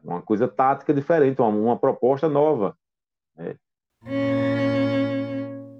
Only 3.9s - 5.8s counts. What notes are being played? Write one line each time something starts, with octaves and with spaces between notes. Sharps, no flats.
A#2 C#4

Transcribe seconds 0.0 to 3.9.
uma coisa tática diferente, uma, uma proposta nova. Né?